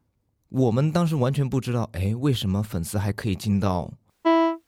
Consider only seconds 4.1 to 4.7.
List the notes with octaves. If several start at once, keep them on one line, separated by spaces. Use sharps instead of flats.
E4